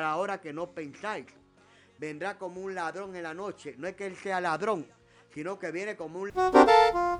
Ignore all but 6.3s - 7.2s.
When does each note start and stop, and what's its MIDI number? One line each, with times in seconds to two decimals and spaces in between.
6.37 6.47 66
6.54 6.62 60
6.54 6.62 62
6.54 6.62 66
6.54 6.62 67
6.54 6.62 70
6.67 6.88 69
6.67 6.88 70
6.67 6.88 77
6.67 6.88 81
6.94 7.14 65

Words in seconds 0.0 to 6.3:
la hora que no pensáis. Vendrá como un ladrón en la noche. No es que él sea ladrón, sino que viene como un